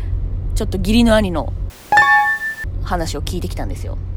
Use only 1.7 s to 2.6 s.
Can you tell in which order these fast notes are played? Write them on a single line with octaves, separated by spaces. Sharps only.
G#5 A6 C#6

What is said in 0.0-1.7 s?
ちょっと義理の兄の